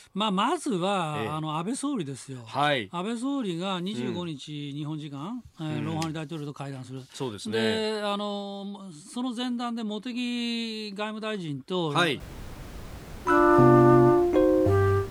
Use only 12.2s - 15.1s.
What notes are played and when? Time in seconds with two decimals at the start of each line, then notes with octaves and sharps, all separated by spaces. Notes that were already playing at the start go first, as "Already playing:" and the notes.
13.27 D4 F4 B5 E6 F#6
13.58 C3 B3
14.33 D#4 F#4 C5
14.66 G2 G4